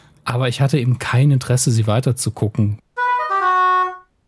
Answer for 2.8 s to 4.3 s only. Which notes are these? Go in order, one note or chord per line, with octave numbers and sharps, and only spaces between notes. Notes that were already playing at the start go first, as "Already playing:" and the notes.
B4
B4
D#5
G4
F#4